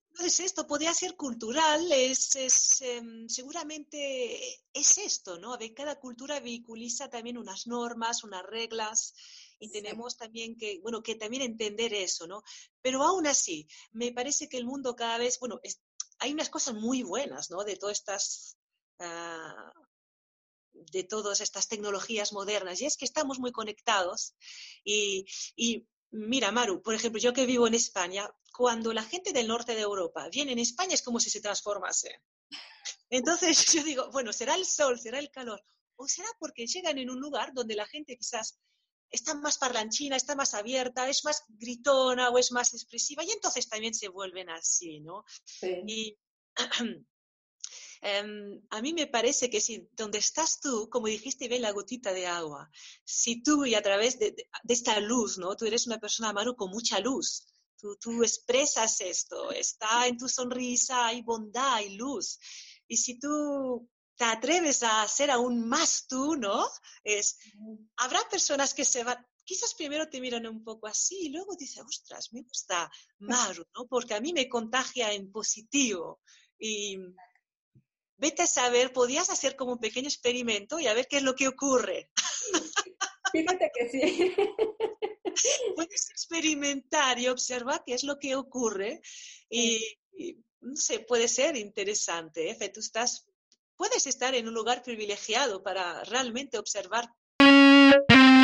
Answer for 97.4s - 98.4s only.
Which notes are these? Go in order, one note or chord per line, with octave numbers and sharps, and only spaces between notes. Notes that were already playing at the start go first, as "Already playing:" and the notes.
Already playing: C#4
A#3
C4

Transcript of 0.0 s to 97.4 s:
Entonces esto podría ser cultural, es, es em, seguramente es esto, ¿no? De cada cultura vehiculiza también unas normas, unas reglas, y tenemos también que, bueno, que también entender eso, ¿no? Pero aún así, me parece que el mundo cada vez, bueno, hay unas cosas muy buenas, ¿no? De todas estas, uh, de todas estas tecnologías modernas, y es que estamos muy conectados y, y Mira, Maru, por ejemplo, yo que vivo en España, cuando la gente del norte de Europa viene en España es como si se transformase. Entonces yo digo, bueno, será el sol, será el calor, o será porque llegan en un lugar donde la gente quizás está más parlanchina, está más abierta, es más gritona o es más expresiva y entonces también se vuelven así, ¿no? Sí. Y em, a mí me parece que si donde estás tú, como dijiste, ve la gotita de agua, si tú y a través de, esta luz, ¿no? Tú eres una persona, Maru, con mucha luz. Tú, tú expresas esto, está en tu sonrisa, hay bondad, hay luz. Y si tú te atreves a ser aún más tú, ¿no? Es, habrá personas que se van, quizás primero te miran un poco así y luego dicen, ostras, me gusta Maru, ¿no? Porque a mí me contagia en positivo. Y vete a saber, podías hacer como un pequeño experimento y a ver qué es lo que ocurre. Fíjate que sí. Puedes experimentar y observar qué es lo que ocurre y, no sé, puede ser interesante. ¿eh? Tú estás puedes estar en un lugar privilegiado para realmente observar